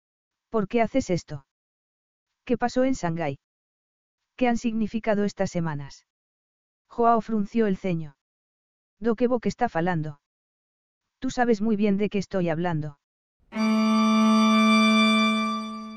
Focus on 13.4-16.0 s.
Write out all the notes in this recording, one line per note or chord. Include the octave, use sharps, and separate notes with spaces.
A3 D6